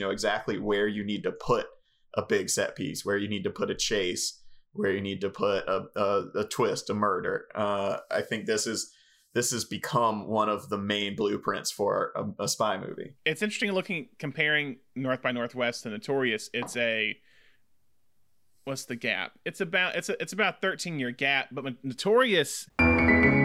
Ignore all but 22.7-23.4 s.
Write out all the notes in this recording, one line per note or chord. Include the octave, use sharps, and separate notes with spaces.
E2 D7
E2
C#7
G#3 B6
C#3 C#7